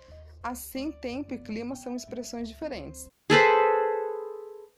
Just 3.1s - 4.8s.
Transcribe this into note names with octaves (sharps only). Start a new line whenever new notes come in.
G#4 A4 B4 C5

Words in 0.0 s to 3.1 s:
Assim, tempo e clima são expressões diferentes.